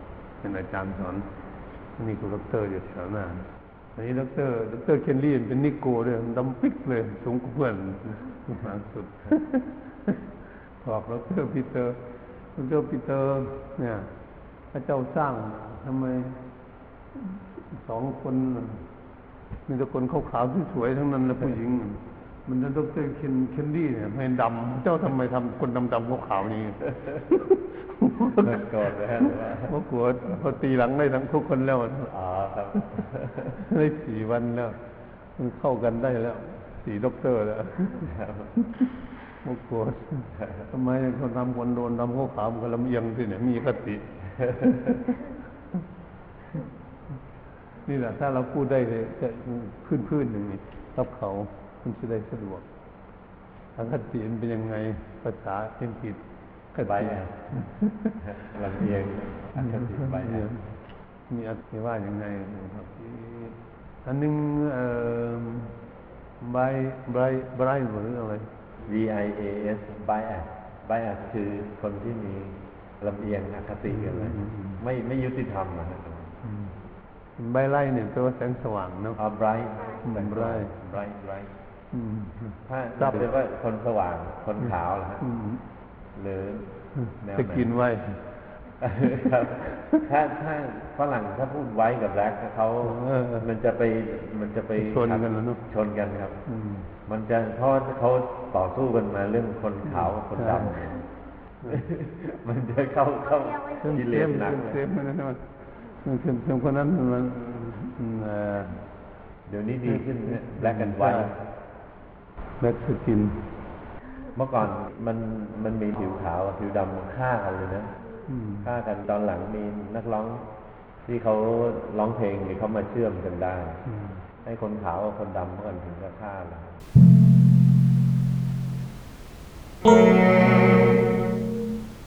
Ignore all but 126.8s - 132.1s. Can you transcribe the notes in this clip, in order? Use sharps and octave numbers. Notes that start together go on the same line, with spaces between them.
C3 F3 G#3 A3
B2 F#3 A3 A#4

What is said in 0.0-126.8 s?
เป็นอาจารย์สอนนี่คือดรอยู่แถวหน้าอันนี้ดรดรเคนลี่เป็นนิโก้ด้วยดำปิ๊กเลยสูงกว่าเพื่อนมากสุดบอกดรปีเตอร์ดรปีเตอร์เนี่ยพระเจ้าสร้างทำไมสองคนมีแต่คนขาวๆที่สวยทั้งนั้นแล้วผู้หญิงมันจะดรเคนเคนลี่เนี่ยไม่ดำเจ้าทำไมทำคนดำๆขาวๆนี่โกรธเลยฮะหรือว่าเมื่อกลัวพอตีหลังได้ทั้งทุกคนแล้วอ๋อครับได้สี่วันแล้วมันเข้ากันได้แล้วสี่ด็อกเตอร์แล้วครับมกลัวทำไมคนทำคนโดนทำเขาขาวมันก็ลำเอียงสิเนี่ยมีคตินี่แหละถ้าเราพูดได้เลยจะพื้นพื้นๆอย่างนี้กับเขาคุณจะได้สะดวกทางคติมันเป็นยังไงภาษาอังกฤษคใบแอสลำเอียงอคติใบแอสมีอธิว่ายังไงครับอันหนึงเอ่อไบไบไบหรืออะไร V I A S bias bias คือ คนที่มีลำเอียงอคติกันเลยอืมอืมไม่ไม่ยุติธรรมนะครับ ใบไล่เนี่ยแปลว่าแสงสว่างเนาะอ๋อ bright อืม bright bright bright อืมถ้าครับเรียกว่าคนสว่างคนขาวเหรอฮะอืมหรือแนวไหจะกินไว้ครับถ้าถ้าฝรั่งถ้าพูดไว้กับแบล็กเขาเออมันจะไปมันจะไปชนกันแล้วเนอะชนกันครับอืมมันจะเพราะเขาต่อสู้กันมาเรื่องคนขาวกับคนดใช่ำมันจะเข้าเข้าเต็มกิเลเต็สมหนักเต็มเต็มเลยนะมันมันเต็มเต็มคนนั้นมันอืมเอ่อเดี๋ยวนี้ดีขึ้นแบล็กกันไว้แบ็กสกินเมื่อก่อนมันมันมีผิวขาวกับผิวดำฆ่ากันเลยนะอืมฆ่ากันตอนหลังมีนักร้องที่เขาร้องเพลงเนี่ยเขามาเชื่อมกันได้อืมให้คนขาวกับคนดำเมื่อก่อนถึงจะฆ่าเลย